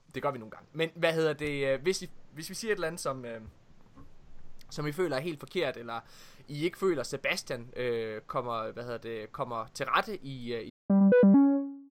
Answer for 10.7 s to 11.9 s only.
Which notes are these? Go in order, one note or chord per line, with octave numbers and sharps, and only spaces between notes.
G3
G3
B4
G3
C#4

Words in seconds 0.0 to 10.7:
det gør vi nogle gange. Men hvad hedder det? øh, Hvis, I, hvis vi siger et eller andet, som, øh, som I føler er helt forkert, eller I ikke føler, Sebastian øh, kommer, hvad hedder det, kommer til rette i, øh, i